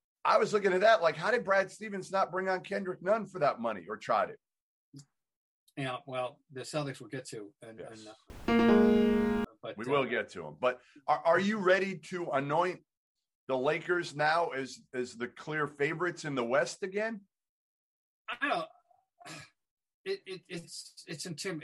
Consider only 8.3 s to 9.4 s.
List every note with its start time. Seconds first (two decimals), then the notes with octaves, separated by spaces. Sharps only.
8.48 A#3
8.59 A#3
8.68 G#3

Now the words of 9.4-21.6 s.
but We uh, will get to them. But are, are you ready to anoint the Lakers now as as the clear favorites in the West again? I don't. It, it it's it's intim.